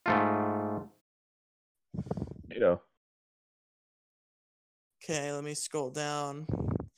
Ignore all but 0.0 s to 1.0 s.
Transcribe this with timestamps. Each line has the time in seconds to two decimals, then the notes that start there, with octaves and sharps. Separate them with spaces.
0.06 G#2 A3 F4